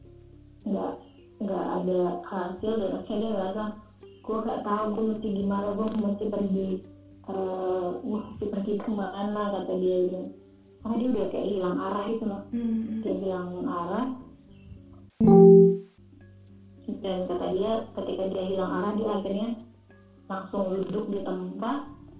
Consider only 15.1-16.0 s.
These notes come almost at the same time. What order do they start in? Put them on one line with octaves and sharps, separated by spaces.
A3 F3 G4